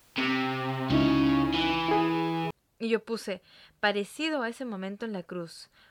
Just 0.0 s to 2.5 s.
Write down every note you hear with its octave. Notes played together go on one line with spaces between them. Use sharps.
C3
C#2 C#3 C#4 D#4 E4
E3
E4 G#4